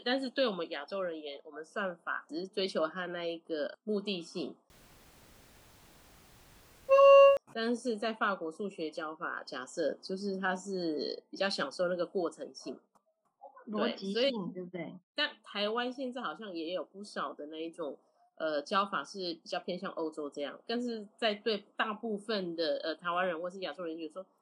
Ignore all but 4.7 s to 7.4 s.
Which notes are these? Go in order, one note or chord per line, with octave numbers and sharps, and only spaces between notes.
C#5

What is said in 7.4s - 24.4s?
但是在法国数学教法，假设就是它是比较享受那个过程性。逻辑性对不对？但台湾现在好像也有不少的那一种呃教法是比较偏向欧洲这样，但是在对大部分的呃台湾人或是亚洲人就说